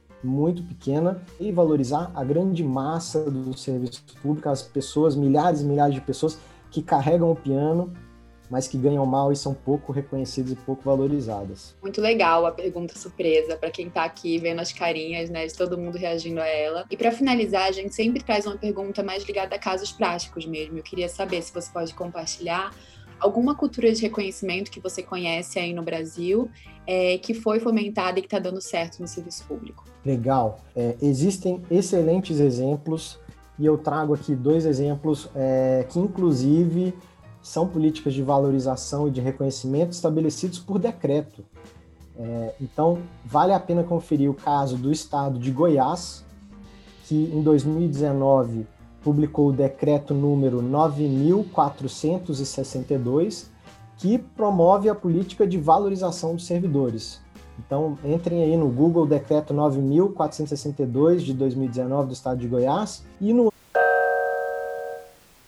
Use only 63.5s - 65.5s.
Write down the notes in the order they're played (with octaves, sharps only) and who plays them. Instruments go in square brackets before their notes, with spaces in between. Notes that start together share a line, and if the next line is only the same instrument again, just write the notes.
[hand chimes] A#4 C#5 D#5 F5 F#5 G6